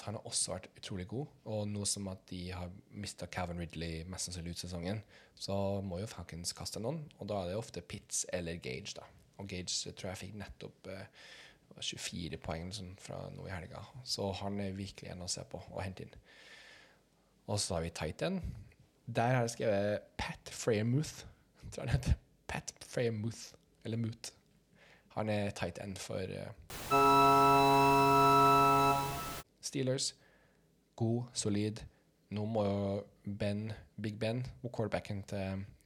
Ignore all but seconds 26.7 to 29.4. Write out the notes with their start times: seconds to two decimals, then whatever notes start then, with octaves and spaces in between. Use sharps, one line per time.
26.91 C#3 E6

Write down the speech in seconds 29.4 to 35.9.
Steelers. God, solid. Nå må jo Ben, Big Ben, quarterbacken til